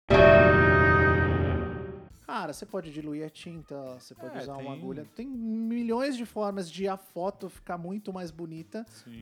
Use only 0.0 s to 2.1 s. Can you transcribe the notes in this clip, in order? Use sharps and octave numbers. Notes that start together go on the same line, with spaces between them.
F1 D#2 A#2 F#3 G3 D#4 G4 E5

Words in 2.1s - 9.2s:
Cara, você pode diluir a tinta, você pode É, usar uma tem- agulha. Tem milhões de formas de a foto ficar muito mais bonita Sim.